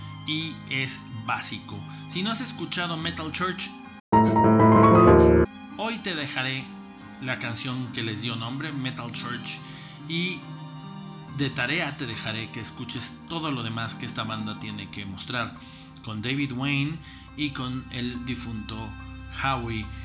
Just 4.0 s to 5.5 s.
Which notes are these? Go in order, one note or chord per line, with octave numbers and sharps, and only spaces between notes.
A2 A#5
A2
A#5
A2
A2 B5
C6
A2
C#6
F3 D#6
D#2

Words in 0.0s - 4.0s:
y es básico. Si no has escuchado Metal Church,